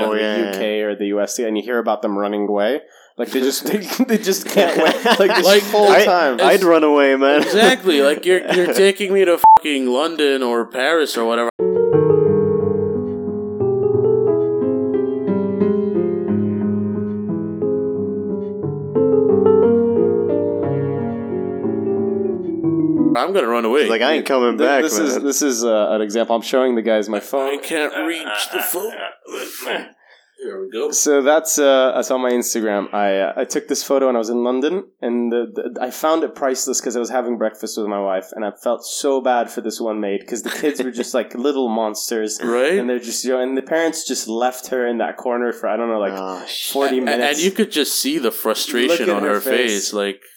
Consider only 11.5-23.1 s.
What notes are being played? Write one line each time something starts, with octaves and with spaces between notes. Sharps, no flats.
F#3 A4
A#4
D#3 A4
G#4
G2
G2
B3
G#3
B2 G4
G#4
B2
A4
E4 G#4
C4
G4
G3
G#3 G4
F3
G#2
G#2
G#3
E3
C4 G#4
G2
G3
D3
C4 A4
G#4
G2 G4
A4
A#3 A#4
F3 G#4
D4
C#3
A#3
F#3
A2 G4
G4
A2
F#4
F#4
F#3 F4
E4
D#3 E4
D#4
B3 D4